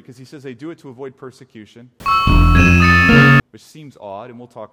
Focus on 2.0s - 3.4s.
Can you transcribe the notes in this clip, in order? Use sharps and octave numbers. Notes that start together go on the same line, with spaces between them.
C#6 E6
E1
F2 G#6 D#7 E7
D#6 A6 C#7
C#3 A#3 F6 A6 F7